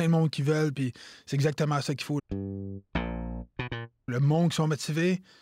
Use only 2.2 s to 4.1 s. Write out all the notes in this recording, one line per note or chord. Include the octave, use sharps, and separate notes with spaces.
G2
A#1 A#2
B2
A#2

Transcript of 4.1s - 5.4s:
Le monde qui sont motivés,